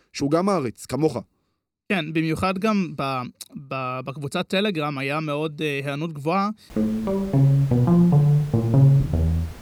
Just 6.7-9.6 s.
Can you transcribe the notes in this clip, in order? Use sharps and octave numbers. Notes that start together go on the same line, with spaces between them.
A2
G3
C#3
B2
F3
D3
A#2
C#3
E1
E2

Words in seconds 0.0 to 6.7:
שהוא גם מעריץ, כמוך. כן, במיוחד גם ב, ב, בקבוצת טלגרם היה מאוד אה, היענות גבוהה